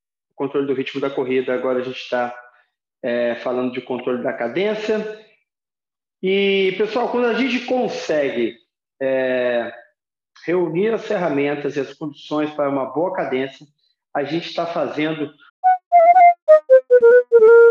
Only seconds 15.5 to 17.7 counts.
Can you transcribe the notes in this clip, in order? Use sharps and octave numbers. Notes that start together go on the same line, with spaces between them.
F#5
F5
E5
F5
F#5
F5
D#5
C5
B4
A#4
B4
A#4
A4
A#4